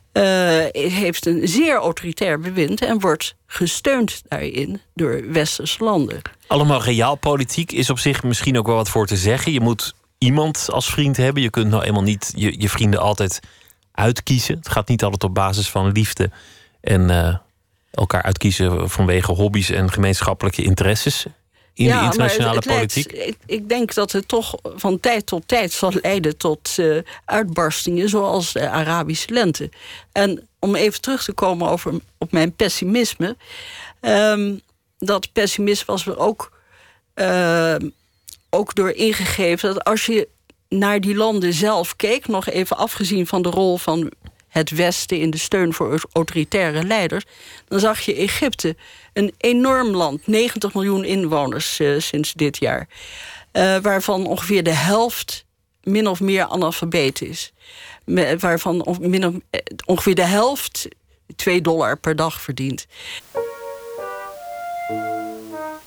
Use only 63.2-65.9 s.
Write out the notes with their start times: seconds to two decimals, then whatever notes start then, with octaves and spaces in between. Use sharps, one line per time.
63.35 A#4 C#5
63.98 G4 B4 D5
64.35 F5
64.89 A2
65.52 D#4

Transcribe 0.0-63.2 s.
Heeft een zeer autoritair bewind en wordt gesteund daarin door westerse landen. Allemaal realpolitiek is op zich misschien ook wel wat voor te zeggen. Je moet iemand als vriend hebben. Je kunt nou eenmaal niet je, je vrienden altijd uitkiezen. Het gaat niet altijd op basis van liefde en elkaar uitkiezen vanwege hobby's en gemeenschappelijke interesses in ja, de internationale het, het politiek? Leidt, ik, ik, denk dat het toch van tijd tot tijd zal leiden tot uh, uitbarstingen zoals de Arabische lente. En om even terug te komen over, op mijn pessimisme. Um, dat pessimisme was er ook, uh, ook door ingegeven dat als je naar die landen zelf keek, nog even afgezien van de rol van het Westen in de steun voor autoritaire leiders, dan zag je Egypte een enorm land, 90 miljoen inwoners uh, sinds dit jaar, uh, waarvan ongeveer de helft min of meer analfabeet is. Waarvan of, min of, eh, ongeveer de helft 2 dollar per dag verdient.